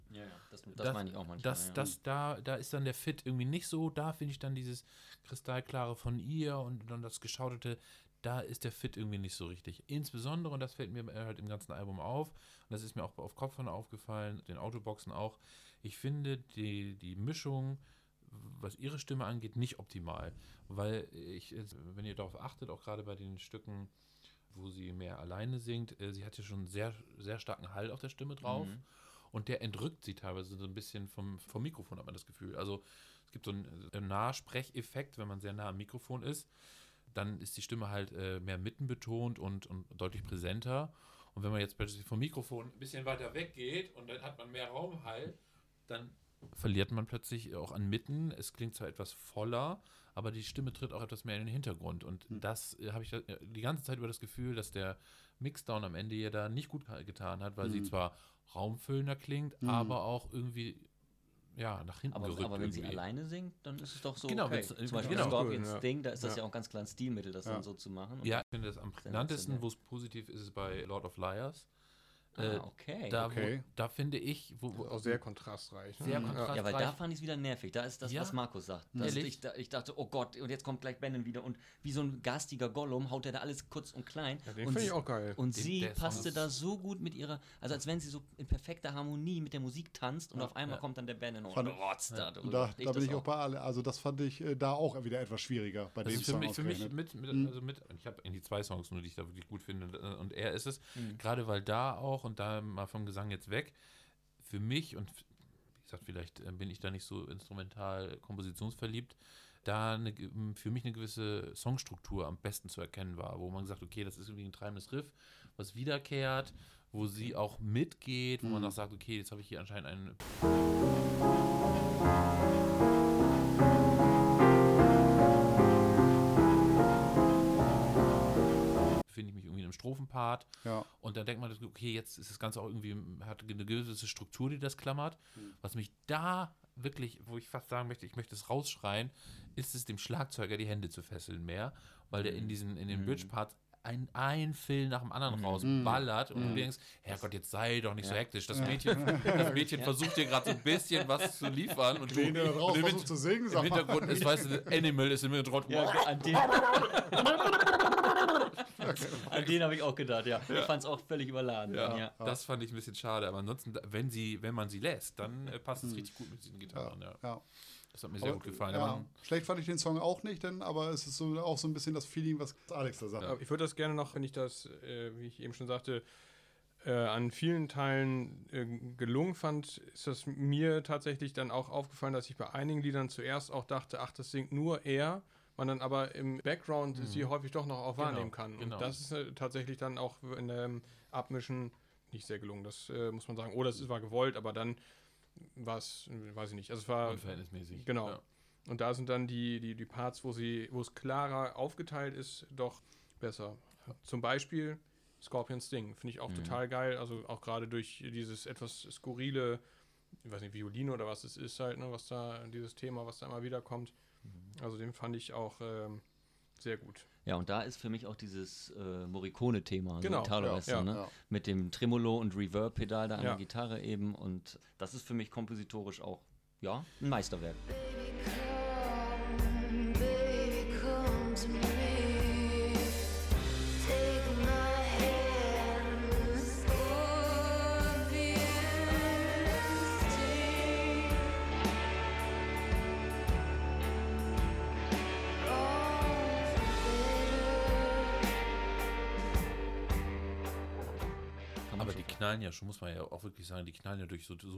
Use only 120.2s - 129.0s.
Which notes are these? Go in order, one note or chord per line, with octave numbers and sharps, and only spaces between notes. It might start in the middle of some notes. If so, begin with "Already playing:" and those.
E2 E3 G#3 E4 A#4
C3 G3 C#4 G4
C#3 F3 G#3 E4 G#4
E2 C#3 G3
F2 C#3 F3
E3 G3 C#4
E3 A#3 E4 G#4
C2 C3 E3
E2 C3 E3 G#3 C#4
C#3 E3 G#3
C3 F3 C4 G4 A#4
C2 C3 E3 A#3 F4
A#2 G#3 C#4 F4
G#2 F3 C4 G4
C3 F3 C4 G4
C2 C3 E3 G#3 E4
C#3 F3 A#3 F4 A#4
E3 G#3 C4 E4 G#4
C2 A#2 G#3 C#4
C2 A#2 F3 C4 G4
E3 A#3 C#4 G4
E2 C#3 F3 G#3 E4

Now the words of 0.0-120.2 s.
Ja, ja, das, das, das meine ich auch manchmal. Das, ja. das, da, da ist dann der Fit irgendwie nicht so. Da finde ich dann dieses Kristallklare von ihr und dann das Geschautete, da ist der Fit irgendwie nicht so richtig. Insbesondere, und das fällt mir halt im ganzen Album auf, und das ist mir auch auf Kopfhörer aufgefallen, den Autoboxen auch, ich finde die, die Mischung was ihre Stimme angeht, nicht optimal. Weil ich, wenn ihr darauf achtet, auch gerade bei den Stücken wo sie mehr alleine singt, äh, sie hat ja schon sehr, sehr starken Hall auf der Stimme drauf. Und der entrückt sie teilweise so ein bisschen vom, vom Mikrofon, hat man das Gefühl. Also es gibt so einen, einen Nahsprecheffekt, wenn man sehr nah am Mikrofon ist. Dann ist die Stimme halt äh, mehr mittenbetont und, und deutlich präsenter. Und wenn man jetzt plötzlich vom Mikrofon ein bisschen weiter weggeht und dann hat man mehr Raumhall, dann verliert man plötzlich auch an Mitten. Es klingt zwar etwas voller, aber die Stimme tritt auch etwas mehr in den Hintergrund. Und das äh, habe ich äh, die ganze Zeit über das Gefühl, dass der Mixdown am Ende ja da nicht gut getan hat, weil sie zwar raumfüllender klingt, aber auch irgendwie ja, nach hinten Aber, gerückt aber wenn sie irgendwie. alleine singt, dann ist es doch so Genau, okay. Zum Beispiel genau. Scorpions ja. Ding, da ist das ja. Ja. auch ganz klar ein Stilmittel, das dann so zu machen. Und Ja, ich finde das am prägnantesten, wo es positiv ist, ist bei Lord of Liars. Ah, okay. Da, Okay. Wo, da finde ich, wo, wo, Auch sehr kontrastreich. ne? sehr Ja. kontrastreich. Ja, weil da fand ich es wieder nervig. Da ist das, Ja? was Markus sagt. Ich, da- ich dachte, oh Gott, und jetzt kommt gleich Bannon wieder und wie so ein garstiger Gollum haut er da alles kurz und klein. Ja, den und finde ich sie- auch geil. Und Den- sie passte da so gut mit ihrer, also als wenn sie so in perfekter Harmonie mit der Musik tanzt und auf einmal ja. kommt dann der Bannon und rotzt da drüber. Und da, Ich da bin ich auch bei alle. Also das fand ich äh, da auch wieder etwas schwieriger bei Das dem für Song mich, für mich mit, mit, also mit, ich habe eigentlich zwei Songs nur, die ich da wirklich gut finde äh, und er ist es. Gerade weil da auch und da mal vom Gesang jetzt weg, für mich und wie gesagt, vielleicht äh, bin ich da nicht so instrumental kompositionsverliebt, da eine, für mich eine gewisse Songstruktur am besten zu erkennen war, wo man sagt, okay, das ist irgendwie ein treibendes Riff, was wiederkehrt, wo sie auch mitgeht, wo man auch sagt, okay, jetzt habe ich hier anscheinend einen,